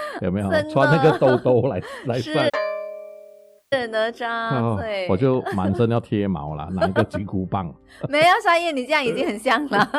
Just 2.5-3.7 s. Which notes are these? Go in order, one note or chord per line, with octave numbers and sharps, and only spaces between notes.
G#3 D5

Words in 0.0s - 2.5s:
有没有穿那个兜兜来来是？